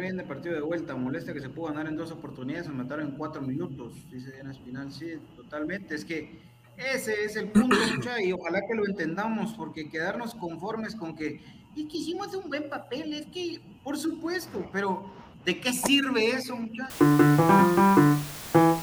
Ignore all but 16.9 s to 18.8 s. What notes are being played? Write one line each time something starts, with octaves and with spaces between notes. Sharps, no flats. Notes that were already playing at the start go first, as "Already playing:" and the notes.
D3
D3
E3
G3
F3
G3
D3
E3